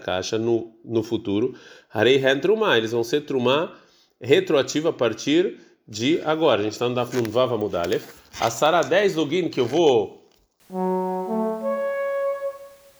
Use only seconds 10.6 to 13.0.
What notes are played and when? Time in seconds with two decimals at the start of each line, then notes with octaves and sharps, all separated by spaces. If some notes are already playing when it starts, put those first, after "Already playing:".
10.73 F#3
11.28 A3
11.63 C#5